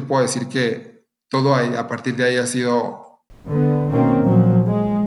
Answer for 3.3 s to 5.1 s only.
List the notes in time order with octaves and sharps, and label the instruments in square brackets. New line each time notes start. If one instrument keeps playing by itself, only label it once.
[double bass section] D3 B3
B2 D#3 A#3 C4 C#4
A#2 F3 F#3
G#3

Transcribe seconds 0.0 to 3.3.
puedo decir que todo a partir de ahí ha sido